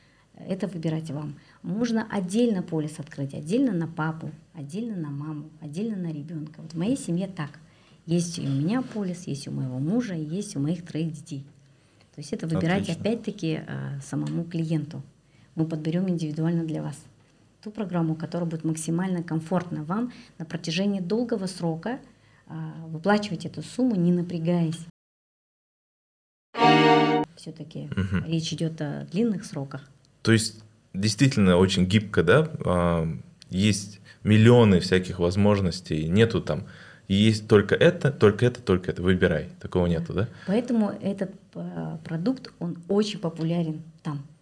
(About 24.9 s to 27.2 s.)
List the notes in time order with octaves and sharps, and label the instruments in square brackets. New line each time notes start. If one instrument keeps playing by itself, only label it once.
[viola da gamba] D#3 D4 G4 [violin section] A#3 F#5